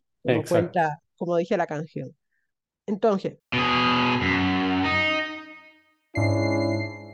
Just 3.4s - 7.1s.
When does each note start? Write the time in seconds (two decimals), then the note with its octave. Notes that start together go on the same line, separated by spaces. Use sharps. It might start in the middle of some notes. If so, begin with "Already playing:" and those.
3.53 B2 G#4
4.22 F#2
4.84 D#4
6.15 G#2 C#4 D4 E4 C7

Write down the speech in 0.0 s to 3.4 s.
Como cuenta, como dice la canción. Entonces,